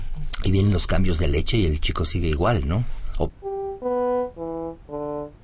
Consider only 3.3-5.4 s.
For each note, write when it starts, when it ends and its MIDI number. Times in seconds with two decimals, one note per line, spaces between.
3.44 3.75 67
3.82 4.25 59
4.37 4.69 52
4.89 5.24 50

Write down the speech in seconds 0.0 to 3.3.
Y vienen los cambios de leche y el chico sigue igual, ¿no? O